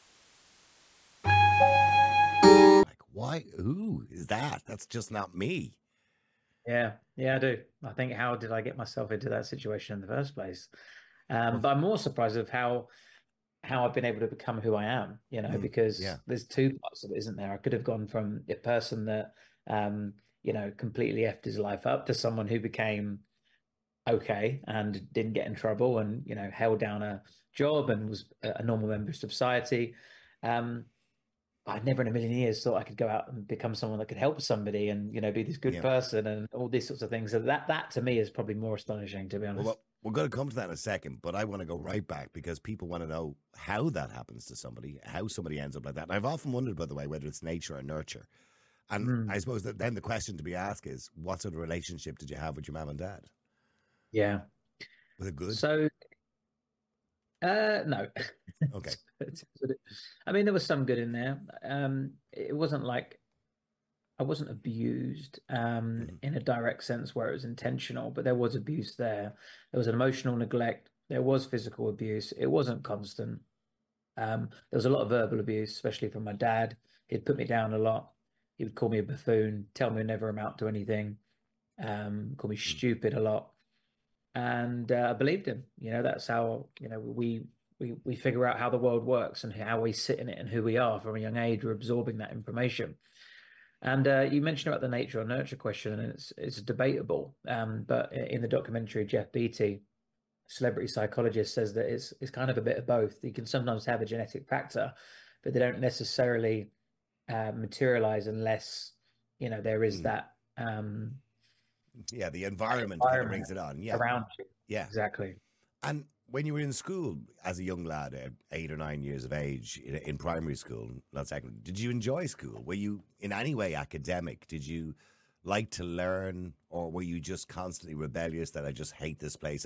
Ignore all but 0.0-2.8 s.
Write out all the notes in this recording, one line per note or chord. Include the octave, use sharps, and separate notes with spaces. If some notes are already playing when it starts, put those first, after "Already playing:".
G2 G#5 G#6
C#5 G5
G3 D#4 G#4 A#4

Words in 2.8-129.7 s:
Like, why? Who is that? That's just not me." Yeah, yeah, I do. I think how did I get myself into that situation in the first place? Um, but I'm more surprised of how how I've been able to become who I am, you know, because yeah. there's two parts of it, isn't there? I could have gone from a person that um, you know, completely effed his life up to someone who became okay and didn't get in trouble and, you know, held down a job and was a normal member of society. Um, I never in a million years thought I could go out and become someone that could help somebody and you know be this good Yeah. person and all these sorts of things. So that that to me is probably more astonishing, to be honest. Well, we're going to come to that in a second, but I want to go right back because people want to know how that happens to somebody, how somebody ends up like that. And I've often wondered, by the way, whether it's nature or nurture. And Hmm. I suppose that then the question to be asked is, what sort of relationship did you have with your mom and dad? yeah. Was it good? So, uh, no. Okay. I mean, there was some good in there. Um, it wasn't like I wasn't abused um, in a direct sense where it was intentional, but there was abuse there. There was emotional neglect. There was physical abuse. It wasn't constant. Um, there was a lot of verbal abuse, especially from my dad. He'd put me down a lot. He would call me a buffoon, tell me I never amount to anything, um, call me stupid a lot. And uh, I believed him. You know, that's how, you know, we we we figure out how the world works and how we sit in it and who we are from a young age. We're absorbing that information. And uh, you mentioned about the nature or nurture question, and it's it's debatable. Um, but in the documentary, Jeff Beatty, celebrity psychologist, says that it's it's kind of a bit of both. You can sometimes have a genetic factor, but they don't necessarily uh, materialize unless you know there is mm. that. Um, yeah, the environment, environment brings it on. Yeah, around you. Yeah, exactly. And when you were in school as a young lad, at eight or nine years of age, in, in primary school, not secondary, did you enjoy school? Were you in any way academic? Did you like to learn, or were you just constantly rebellious that I just hate this place,